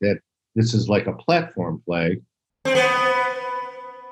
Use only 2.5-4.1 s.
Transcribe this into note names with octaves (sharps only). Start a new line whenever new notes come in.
C4
B3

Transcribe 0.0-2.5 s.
That this is like a platform play,